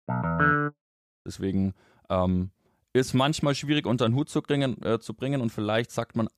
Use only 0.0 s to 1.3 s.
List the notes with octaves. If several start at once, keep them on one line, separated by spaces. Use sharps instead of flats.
B1
E2
D3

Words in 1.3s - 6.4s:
Deswegen ähm, ist manchmal schwierig unter den Hut zu bringen, äh, zu bringen und vielleicht sagt man